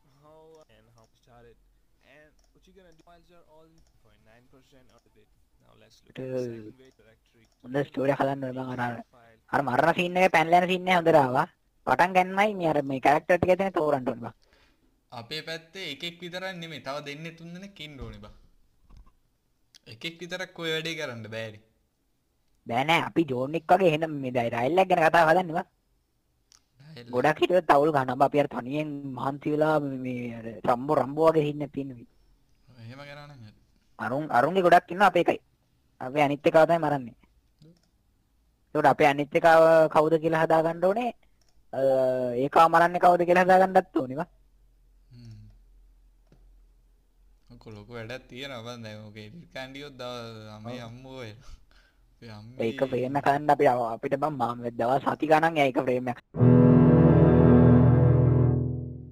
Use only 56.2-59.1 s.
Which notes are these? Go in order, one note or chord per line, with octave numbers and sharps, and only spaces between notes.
E2 B2 D3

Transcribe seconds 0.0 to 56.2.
how and how started, and what you're gonna do while you're all 0.9% out of it. Now let's look at the second way directory. හොඳ ස්ටෝරිය හදන්න ඕන බං අර අර. මරණ සීන් එකේ පැනලා යන සීන් එක හොඳට ආවා. පටන් ගන්නමයි මේ අර මේ කැරක්ටර් ටික දෙන තෝරන්න ඕනේ බං. අපේ පැත්තේ එකෙක් විතරක් නෙමෙයි තව දෙන්නේ තුන් දෙනෙක් ඉන්න ඕනේ බා එකෙක් විතරක් ඔය වැඩේ කරන්න බෑනේ බෑ නෑ අපි ජෝන් එක් වගේ එහෙනම් මේ දැන් රයිල් එක ගැන කතා හදන්නේ බං. ගොඩක් හිටියොත් අවුල් ගන්නවා. අපි අර තනියෙන් මහන්සි වෙලා මේ- මේ අර රම්බෝ රම්බෝ වගේ හින්න හරි. අරුන් අරුන්ගේ ගොඩක් ඉන්නවා අපේ එකයි. අපේ අනිත් එකව තමයි මරන්නේ. ඒකට අපේ අනිත් එකව කවුද කියලා හදා ගන්න ඕනේ. ඒකව මරන්නේ කවුද කියලා හදා ගන්නත් ඕනේ. හ්ම්. ඔක ලොකු වැඩක් තියෙනවා බං දැන් ඔක එඩිට් දව අමේ අම්මෝ අම්මේ ඒක ෆ්‍රේම් එක හදන්න අපි අපිට බම් මාම දවස් හති ගණන් ඒක ෆ්‍රේම් එක